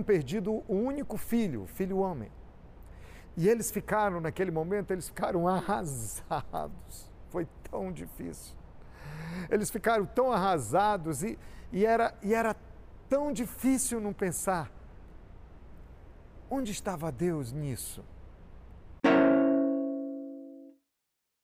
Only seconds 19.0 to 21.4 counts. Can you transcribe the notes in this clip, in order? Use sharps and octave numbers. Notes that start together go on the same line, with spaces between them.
C#4 E4 A#4 C5 C#5 E5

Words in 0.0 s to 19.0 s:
perdido o único filho, filho homem. E eles ficaram, naquele momento, eles ficaram arrasados. Foi tão difícil. Eles ficaram tão arrasados e, e, era, e era tão difícil não pensar. Onde estava Deus nisso?